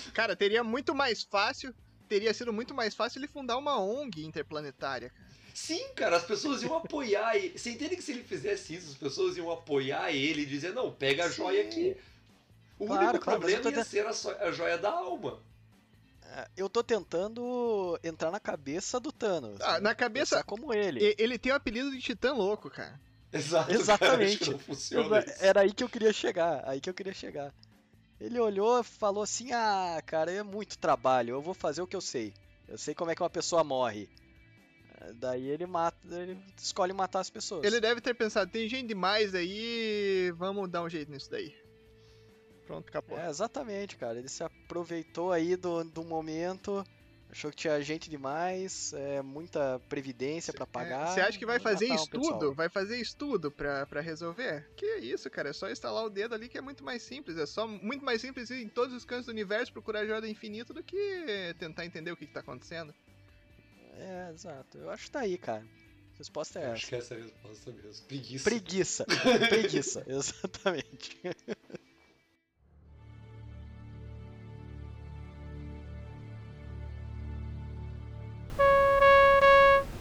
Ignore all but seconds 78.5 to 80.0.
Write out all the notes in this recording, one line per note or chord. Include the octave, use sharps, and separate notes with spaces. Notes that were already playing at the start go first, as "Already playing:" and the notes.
C#5
C#5
C#5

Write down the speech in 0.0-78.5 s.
Cara, teria muito mais fácil. Teria sido muito mais fácil ele fundar uma ONG interplanetária. cara. Sim, cara, as pessoas iam apoiar ele. Você entende que se ele fizesse isso, as pessoas iam apoiar ele e dizer, não, pega a Sim. joia aqui. O Claro, único claro, problema tô ia dizendo- ser a, so- a joia da alma. Eu tô tentando entrar na cabeça do Thanos. Ah, né? na cabeça. Pensar como ele. Ele tem o apelido de Titã Louco, cara. Exato, Exatamente. Cara, acho que não funciona Exa- isso. Era aí que eu queria chegar, aí que eu queria chegar. Ele olhou e falou assim: "Ah, cara, é muito trabalho, eu vou fazer o que eu sei. Eu sei como é que uma pessoa morre." Daí ele mata, ele escolhe matar as pessoas. Ele deve ter pensado, tem gente demais aí, vamos dar um jeito nisso daí. Pronto, acabou. É, exatamente, cara. Ele se aproveitou aí do, do momento Achou que tinha gente demais, é, muita previdência pra pagar. Você acha que vai fazer um estudo? pessoal. Vai fazer estudo pra, pra resolver? Que isso, cara? É só instalar o dedo ali que é muito mais simples. É só muito mais simples ir em todos os cantos do universo procurar joia do infinito do que tentar entender o que, que tá acontecendo. É, exato. Eu acho que tá aí, cara. A resposta é Acho essa. que essa é a resposta mesmo. Preguiça. Preguiça. Preguiça, exatamente.